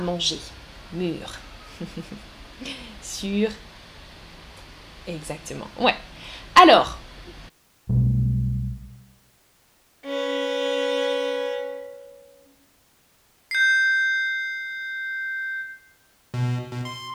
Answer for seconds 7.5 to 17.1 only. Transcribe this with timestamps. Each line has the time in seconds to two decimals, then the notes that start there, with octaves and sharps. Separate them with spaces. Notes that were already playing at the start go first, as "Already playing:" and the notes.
7.89 B1 B2 G3 A3
10.04 C#4 B4
13.51 G6 C7
16.34 B2
16.72 B2
16.85 C6